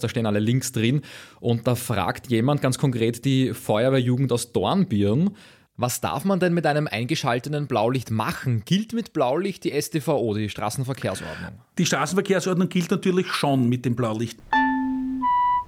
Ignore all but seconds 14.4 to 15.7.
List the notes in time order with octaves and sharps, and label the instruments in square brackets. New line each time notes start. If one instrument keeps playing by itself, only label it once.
[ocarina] C4 [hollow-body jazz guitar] A5
[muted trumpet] B5